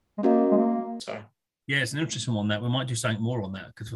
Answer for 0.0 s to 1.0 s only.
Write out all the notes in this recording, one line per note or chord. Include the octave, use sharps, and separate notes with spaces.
G#3
A#3 C#4 F#4 A#4 D#5
G#3
A#3